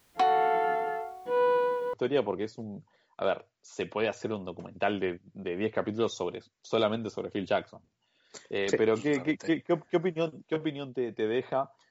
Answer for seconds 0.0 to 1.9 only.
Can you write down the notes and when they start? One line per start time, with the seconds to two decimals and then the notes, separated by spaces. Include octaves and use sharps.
0.19 F#4 A4 F5
1.29 B4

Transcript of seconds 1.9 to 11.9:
historia porque es un. A ver, se puede hacer un documental de, de 10 capítulos sobre solamente sobre Phil Jackson. Eh, pero, ¿qué, qué, qué, opinión, qué opinión te, te deja?